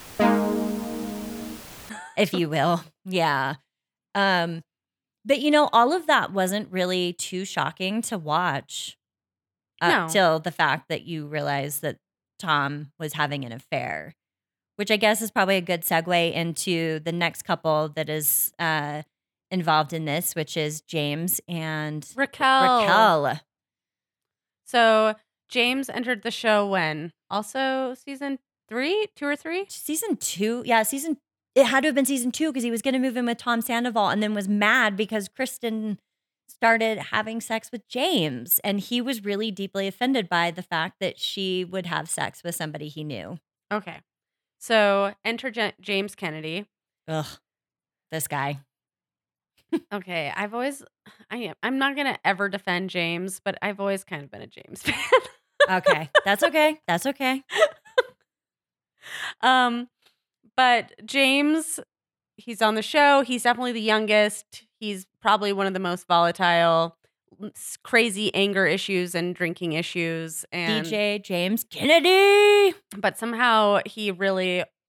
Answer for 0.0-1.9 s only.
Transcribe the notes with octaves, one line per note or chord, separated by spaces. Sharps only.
G#3 A#3 D#4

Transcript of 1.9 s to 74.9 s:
if you will. Yeah. Um, but you know, all of that wasn't really too shocking to watch No. until the fact that you realized that Tom was having an affair, which I guess is probably a good segue into the next couple that is uh, involved in this, which is James and Raquel. Raquel. So James entered the show when? Also season three, two or three? Season two, yeah, season. It had to have been season two because he was going to move in with Tom Sandoval, and then was mad because Kristen started having sex with James, and he was really deeply offended by the fact that she would have sex with somebody he knew. Okay. So enter Ja- James Kennedy. Ugh, this guy. Okay, I've always I am I'm not gonna ever defend James, but I've always kind of been a James fan. Okay, that's okay. That's okay. um, but James, he's on the show. He's definitely the youngest. He's probably one of the most volatile, crazy anger issues and drinking issues. And DJ James Kennedy. but somehow he really